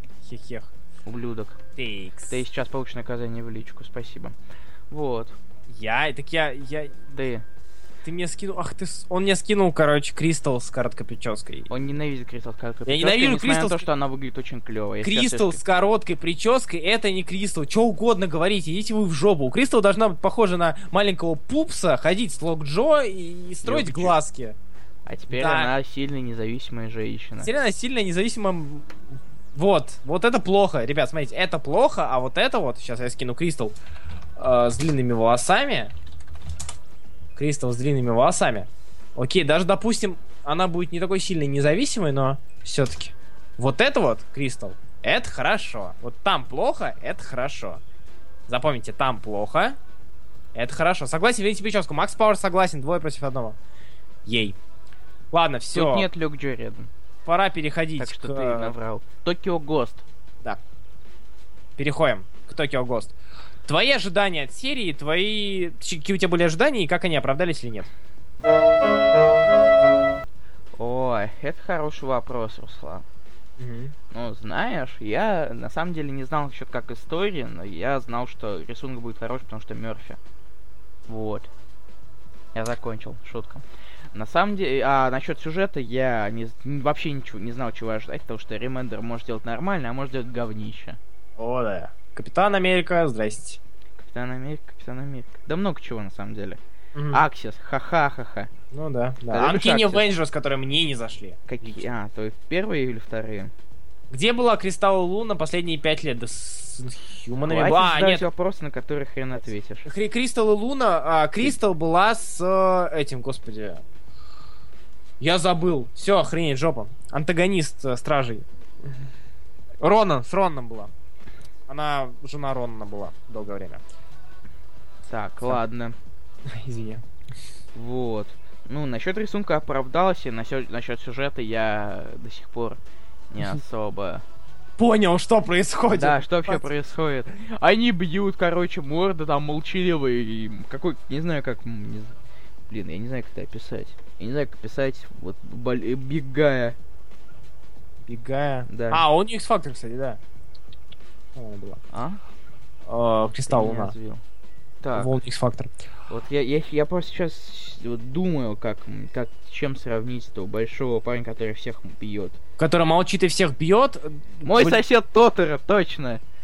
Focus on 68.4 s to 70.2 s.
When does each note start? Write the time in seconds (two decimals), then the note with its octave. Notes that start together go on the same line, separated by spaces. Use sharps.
68.45 D#3 E5
68.79 G#3 C#4
69.13 D#3
69.46 G#3 C#4
69.81 C#3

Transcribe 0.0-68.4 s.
Хех-хех. Ублюдок? Тейкс. Ты сейчас получишь наказание в личку, спасибо. Вот. Я, так я, я, Ты. ты мне скинул, ах ты, он мне скинул, короче, Кристалл с короткой прической. Он ненавидит Кристал с короткой Я прической, ненавижу несмотря на Кристал то, что она выглядит очень клево. Я Кристалл с короткой прической, это не Кристалл. Что угодно говорите, идите вы в жопу. У Кристалл должна быть похожа на маленького пупса, ходить с Лок Джо и, и строить Лок Джо. глазки. А теперь Да. она сильная независимая женщина. Теперь она сильно независимо... Вот, вот это плохо. Ребят, смотрите, это плохо, а вот это вот, сейчас я скину Кристалл э, с длинными волосами. Кристалл с длинными волосами. Окей, даже, допустим, она будет не такой сильной независимой, но все-таки. Вот это вот, Кристалл, это хорошо. Вот там плохо, это хорошо. Запомните, там плохо, это хорошо. Согласен, видите прическу. Макс Пауэр согласен, двое против одного. Ей. Ладно, все. Тут нет Люк Джо рядом, Пора переходить так что к... ты наврал. Токио Гост. Переходим к Токио Гост. Твои ожидания от серии, твои... Какие у тебя были ожидания и как они оправдались или нет?